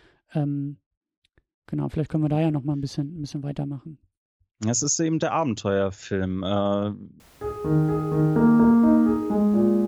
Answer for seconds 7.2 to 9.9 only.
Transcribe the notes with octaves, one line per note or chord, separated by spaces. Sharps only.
G#4
D#3
G#4
D#3
A#3
A#3
D#4
G#4
G#3
A#2